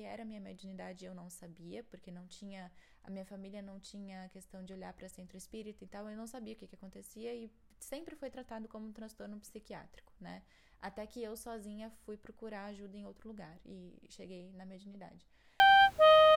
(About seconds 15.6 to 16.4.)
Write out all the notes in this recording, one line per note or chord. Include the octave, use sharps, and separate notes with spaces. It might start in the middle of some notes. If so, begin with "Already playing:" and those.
Already playing: G5
D#5